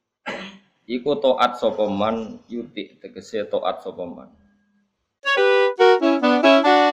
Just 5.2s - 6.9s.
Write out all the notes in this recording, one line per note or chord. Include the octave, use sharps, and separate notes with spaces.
C#5
G4 B4
F#4 A#4
C#4 E4
B3 D4
C#4 E4
D4 F#4